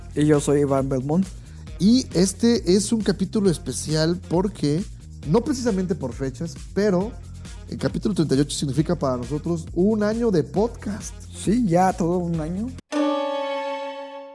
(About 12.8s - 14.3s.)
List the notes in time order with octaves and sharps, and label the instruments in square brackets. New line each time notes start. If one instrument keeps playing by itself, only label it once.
[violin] C#4 A5 [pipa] D4 D5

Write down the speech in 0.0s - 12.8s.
Y yo soy Iván Belmont. y este es un capítulo especial porque, no precisamente por fechas, pero el capítulo 38 significa para nosotros un año de podcast. Sí, ya todo un año.